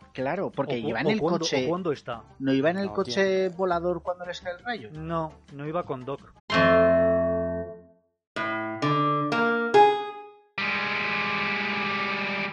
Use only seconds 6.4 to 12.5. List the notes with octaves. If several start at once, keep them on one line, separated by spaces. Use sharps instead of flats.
F2 A3 C6
A2
D3
A#3
G#4
G3 G#3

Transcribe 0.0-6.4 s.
Claro, porque O iba en o el coche. o ¿Cuándo está? ¿No iba en el No, coche volador cuando les cae el rayo? No, no iba con Doc.